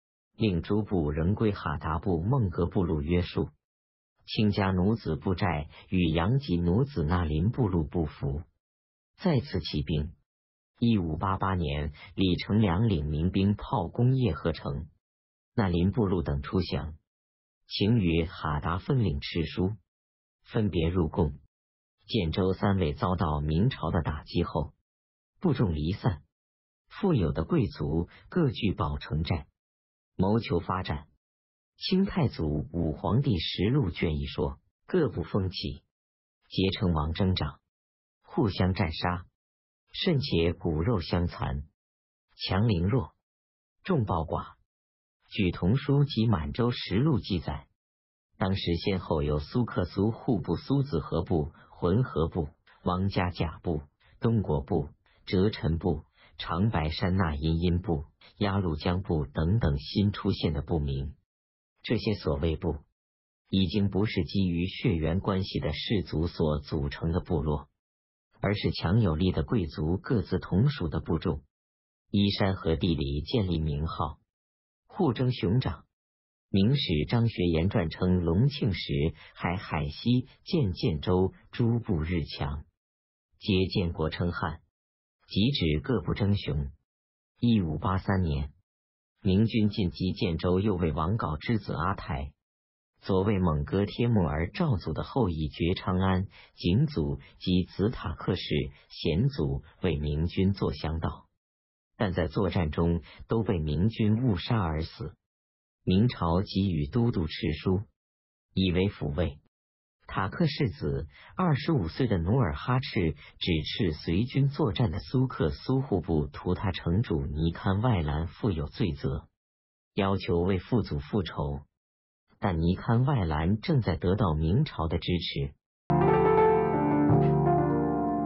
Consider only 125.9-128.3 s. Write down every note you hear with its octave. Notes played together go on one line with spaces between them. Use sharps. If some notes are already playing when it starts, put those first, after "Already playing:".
Already playing: D2 D3 F3
G4
A4
G4
A4
A4
D4
D4
D2 D3 F3 G4
F4
D4
A#3